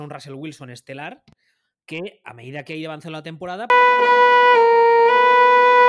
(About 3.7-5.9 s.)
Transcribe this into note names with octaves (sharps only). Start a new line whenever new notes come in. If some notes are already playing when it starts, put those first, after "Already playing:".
Already playing: B4
B4
A#4
B4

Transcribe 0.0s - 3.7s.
un Russell Wilson estelar que a medida que ha ido avanzando la temporada,